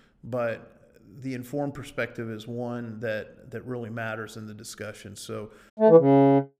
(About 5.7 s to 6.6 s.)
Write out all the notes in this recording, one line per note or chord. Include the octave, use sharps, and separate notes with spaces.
A3
E3
C#3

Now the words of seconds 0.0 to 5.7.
but the informed perspective is one that, that really matters in the discussion. So